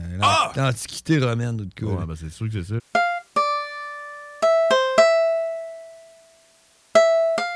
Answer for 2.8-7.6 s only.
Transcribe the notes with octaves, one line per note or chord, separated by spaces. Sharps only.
F5
D5
E5
C5
E5
E5
F5